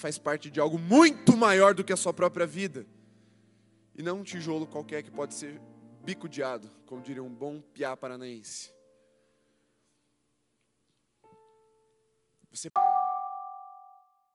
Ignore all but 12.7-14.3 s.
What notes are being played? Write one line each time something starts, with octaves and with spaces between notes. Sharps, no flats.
F#5 G5 D6